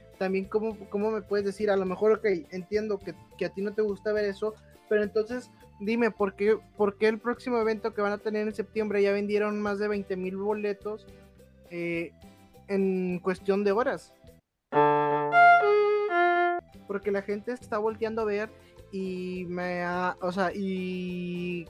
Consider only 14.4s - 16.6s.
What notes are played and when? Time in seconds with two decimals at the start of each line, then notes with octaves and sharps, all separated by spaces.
14.73 D3
15.33 F5
15.64 G#4
16.11 F4